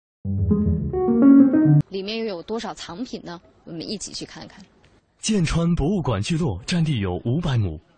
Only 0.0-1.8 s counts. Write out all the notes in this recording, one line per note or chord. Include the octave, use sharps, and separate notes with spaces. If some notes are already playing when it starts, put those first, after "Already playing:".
G2
E2
G#3
E2
C#2
F#4
A#3
C#4
C4
D#4
D3